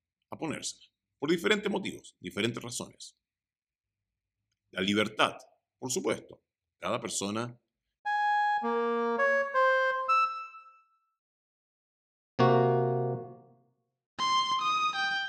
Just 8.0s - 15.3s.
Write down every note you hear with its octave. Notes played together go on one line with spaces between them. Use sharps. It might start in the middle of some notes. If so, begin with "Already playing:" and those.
G#5
A#3
C#5
C5
E6
C3 A#3 F#4
C6
D#6
G5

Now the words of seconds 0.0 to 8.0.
a ponerse, por diferentes motivos, diferentes razones. La libertad, por supuesto, cada persona